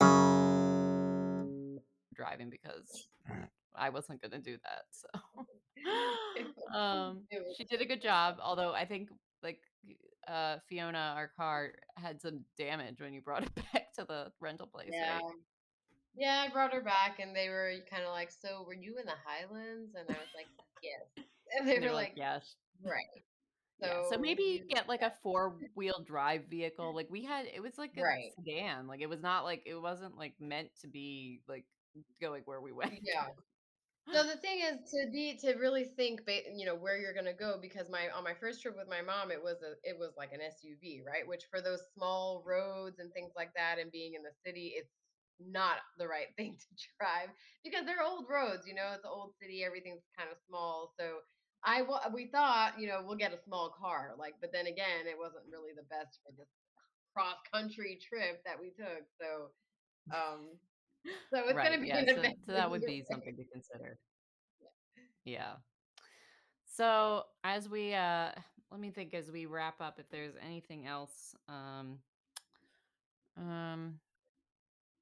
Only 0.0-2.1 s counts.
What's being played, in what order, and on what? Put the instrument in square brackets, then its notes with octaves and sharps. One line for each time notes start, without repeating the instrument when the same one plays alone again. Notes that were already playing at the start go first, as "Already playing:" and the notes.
[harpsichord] F#2 [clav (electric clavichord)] C#3